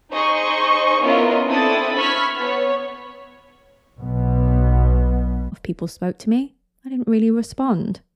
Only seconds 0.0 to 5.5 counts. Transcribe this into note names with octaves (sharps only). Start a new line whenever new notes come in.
D#4 G#4 C5 D#5 C#6
B3 C#4 E4 F4 A#4 D#5
C4 D4 E4 A4 D#6 A6
B5 C#6 E6 F6 G#6 B6
B3 C#5
B1 B2 B3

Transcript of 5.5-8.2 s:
If people spoke to me, I didn't really respond.